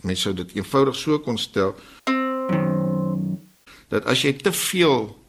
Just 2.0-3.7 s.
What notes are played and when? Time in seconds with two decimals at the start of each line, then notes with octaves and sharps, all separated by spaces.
2.07 C4
2.49 F#2 D#3